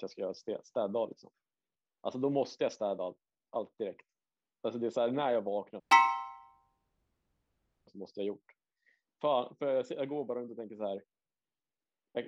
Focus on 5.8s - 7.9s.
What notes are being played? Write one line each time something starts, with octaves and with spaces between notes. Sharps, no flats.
G5 A#5 C6 E6 B6 C#7